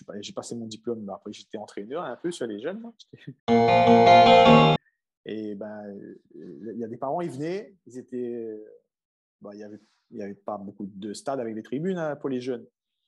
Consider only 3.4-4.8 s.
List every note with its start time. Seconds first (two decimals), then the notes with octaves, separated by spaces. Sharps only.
3.48 A#2
3.68 F3
3.87 A#2
4.06 F3 F4
4.26 F3 C4
4.45 D#2 C#4